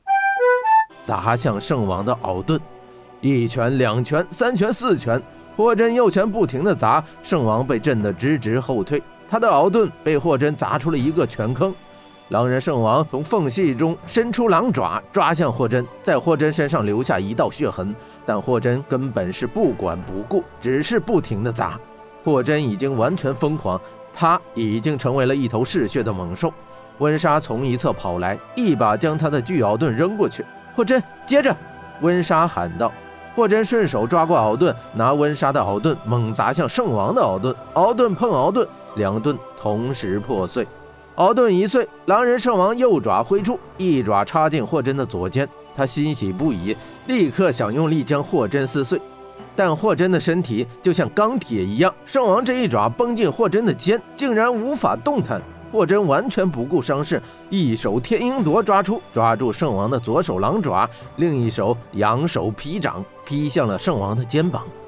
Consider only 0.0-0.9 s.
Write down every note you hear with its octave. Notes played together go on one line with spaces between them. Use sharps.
G5
B4
A5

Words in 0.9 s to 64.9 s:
砸向圣王的鳌盾，一拳、两拳、三拳、四拳，霍真右拳不停地砸，圣王被震得直直后退。他的鳌盾被霍真砸出了一个拳坑，狼人圣王从缝隙中伸出狼爪，抓向霍真，在霍真身上留下一道血痕，但霍真根本是不管不顾，只是不停地砸。霍真已经完全疯狂，他已经成为了一头嗜血的猛兽。温莎从一侧跑来，一把将他的巨鳌盾扔过去。霍真接着，温莎喊道：“霍真顺手抓过鳌盾，拿温莎的鳌盾猛砸向圣王的鳌盾。鳌盾碰鳌盾，两盾同时破碎。鳌盾一碎，狼人圣王右爪挥出，一爪插进霍真的左肩。他欣喜不已，立刻想用力将霍真撕碎，但霍真的身体就像钢铁一样，圣王这一爪崩进霍真的肩，竟然无法动弹。霍真完全不顾伤势，一手天鹰夺抓出，抓住圣王的左手狼爪，另一手扬手劈掌，劈向了圣王的肩膀。